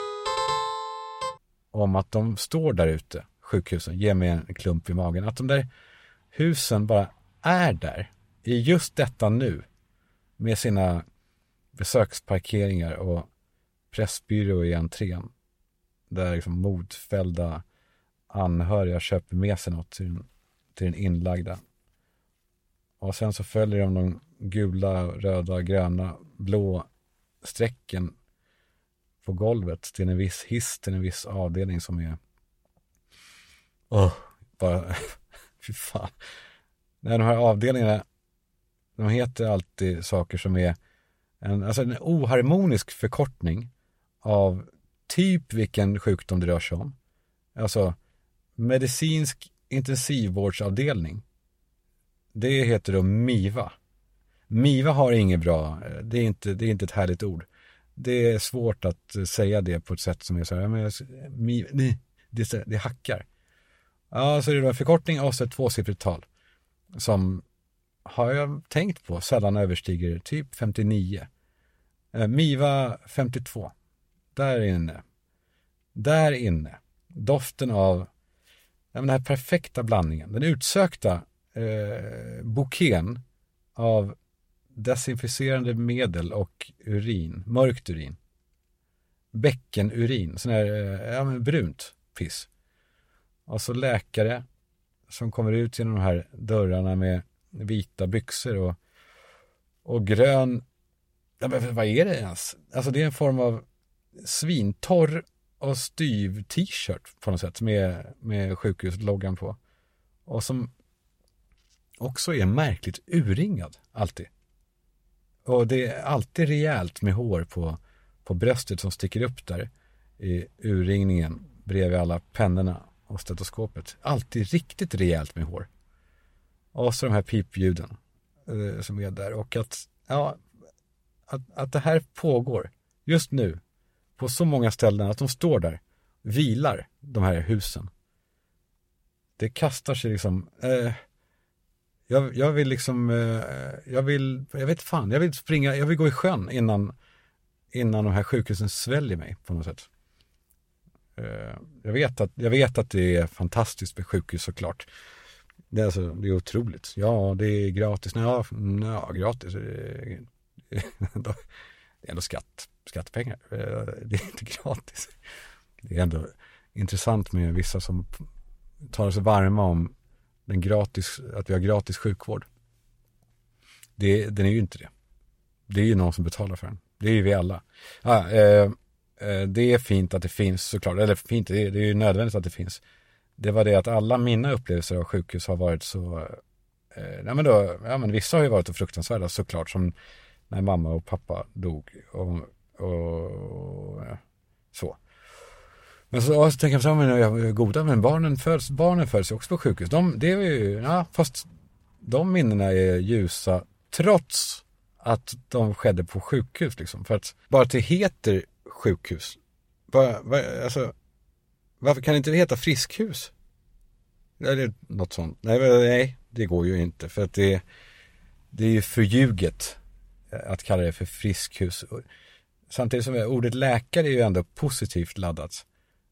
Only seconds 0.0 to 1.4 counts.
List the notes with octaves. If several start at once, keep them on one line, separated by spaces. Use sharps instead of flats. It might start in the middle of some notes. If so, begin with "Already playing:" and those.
Already playing: G#4 B4
A4 C5
A4 C5
A4 C5
C5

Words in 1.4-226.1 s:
om att de står där ute, sjukhusen, ger mig en klump i magen. Att de där husen bara är där, i just detta nu, med sina besöksparkeringar och pressbyrå i entrén. Där liksom modfällda anhöriga köper med sig något till den, till den inlagda. Och sen så följer de de gula, röda, gröna, blå strecken på golvet till en viss hiss, till en viss avdelning som är... Åh, oh, bara... Fy fan. Nej, de här avdelningarna, de heter alltid saker som är en, alltså en oharmonisk förkortning av typ vilken sjukdom det rör sig om. Alltså medicinsk intensivvårdsavdelning. Det heter då MIVA. MIVA har inget bra, eh, det är inte, det är inte ett härligt ord. Det är svårt att eh, säga det på ett sätt som är så här, men, MIVA, nej, det, det hackar. Ja, så är det då en förkortning och så ett tvåsiffrigt tal. Som har jag tänkt på sällan överstiger typ 59. MIVA 52. Där inne. Där inne. Doften av den här perfekta blandningen, den utsökta eh, bouquén av desinficerande medel och urin, mörkt urin. Bäckenurin, sån här, eh, ja men brunt piss. Och så läkare som kommer ut genom de här dörrarna med vita byxor och, och grön, ja, men vad är det ens? Alltså det är en form av svintorr och styv t-shirt på något sätt med, med sjukhusloggan på. Och som också är märkligt urringad, alltid. Och det är alltid rejält med hår på, på bröstet som sticker upp där i urringningen bredvid alla pennorna och stetoskopet. Alltid riktigt rejält med hår. Och så de här pipljuden eh, som är där och att, ja, att, att det här pågår just nu på så många ställen att de står där, vilar, de här husen. Det kastar sig liksom, eh, jag, jag vill liksom, eh, jag vill, jag vet fan, jag vill springa, jag vill gå i sjön innan, innan de här sjukhusen sväljer mig på något sätt. Eh, jag, vet att, jag vet att det är fantastiskt med sjukhus såklart. Det är, alltså, det är otroligt. Ja, det är gratis. Ja, ja gratis. Det är ändå skatt, skattepengar. Eh, det är inte gratis. Det är ändå intressant med vissa som talar sig varma om den gratis, att vi har gratis sjukvård. Det, den är ju inte det. Det är ju någon som betalar för den. Det är ju vi alla. Ah, eh, Eh, det är fint att det finns såklart, eller fint, det är, det är ju nödvändigt att det finns. Det var det att alla mina upplevelser av sjukhus har varit så, eh, nej men då, ja men vissa har ju varit fruktansvärda såklart, som när mamma och pappa dog och, och så. Men så, så tänker jag så här, men goda, men barnen föds, barnen föds också på sjukhus. De, det är ju, ja, fast de minnena är ljusa trots att de skedde på sjukhus liksom. För att bara att det heter sjukhus. bara, va, alltså, varför kan det inte heta friskhus? Eller något sånt. Nej, nej, det går ju inte. För att det, det är ju förljuget att kalla det för friskhus. Samtidigt som ordet läkare är ju ändå positivt laddat.